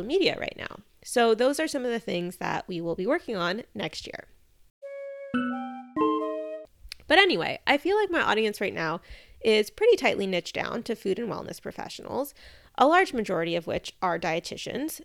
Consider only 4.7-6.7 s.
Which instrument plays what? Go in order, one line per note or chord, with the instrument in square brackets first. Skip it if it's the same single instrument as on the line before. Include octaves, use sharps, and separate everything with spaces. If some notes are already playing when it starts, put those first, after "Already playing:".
[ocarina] C#5
[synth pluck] B3 E6 F#6
[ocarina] G5
[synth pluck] D#4 A4 [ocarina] C6
[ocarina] D#5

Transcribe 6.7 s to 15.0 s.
But anyway, I feel like my audience right now is pretty tightly niched down to food and wellness professionals, a large majority of which are dietitians.